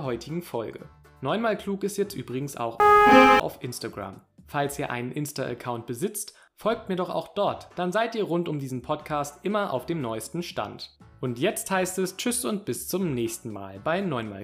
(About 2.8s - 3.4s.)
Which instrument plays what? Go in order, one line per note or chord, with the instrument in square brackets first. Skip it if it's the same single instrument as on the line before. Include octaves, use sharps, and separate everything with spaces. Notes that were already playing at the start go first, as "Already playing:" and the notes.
Already playing: [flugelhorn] G#4
[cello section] C4